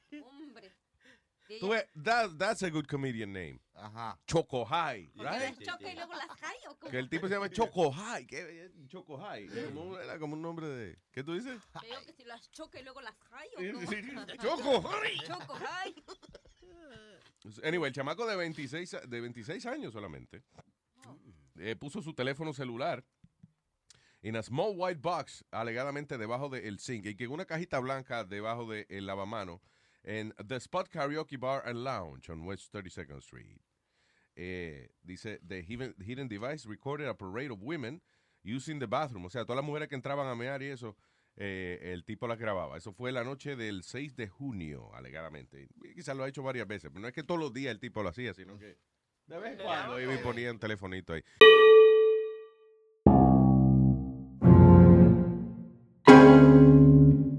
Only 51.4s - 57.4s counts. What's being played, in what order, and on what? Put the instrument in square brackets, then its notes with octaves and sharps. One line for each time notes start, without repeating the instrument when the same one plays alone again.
[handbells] A4
[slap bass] C2
[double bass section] F#1 C2 F2 A#2 F3
[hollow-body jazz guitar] D2 C4 C#4 G#4 B5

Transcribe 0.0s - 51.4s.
hombre. Tú ves, that- that's a good comedian name. Ajá. Choco High, ¿Porque las right? choca y luego las cae o cómo? Que el tipo se llama Choco High. ¿Qué? Choco High. Como era como un nombre de. ¿Qué tú dices? Te digo que si las choca y luego las cae o cómo? Choco, ay. Choco, ay. Anyway, el chamaco de 26, a- de 26 años solamente eh, puso su teléfono celular en a small white box, alegadamente debajo del zinc, y que en una cajita blanca debajo del lavamano en The Spot Karaoke Bar and Lounge on West 32nd Street. Eh, dice, the hidden, hidden device recorded a parade of women using the bathroom. O sea, todas las mujeres que entraban a mear y eso, eh, el tipo las grababa. Eso fue la noche del 6 de junio, alegadamente. Quizás lo ha hecho varias veces, pero no es que todos los días el tipo lo hacía, sino que de vez en cuando iba y ponía un telefonito ahí.